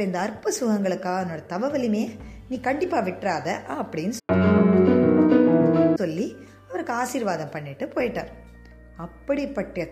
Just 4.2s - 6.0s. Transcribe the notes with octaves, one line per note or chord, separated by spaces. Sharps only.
F#2
G#3
F#2
F#4
B3
D#3
D#4
B3
E3
D#3
E4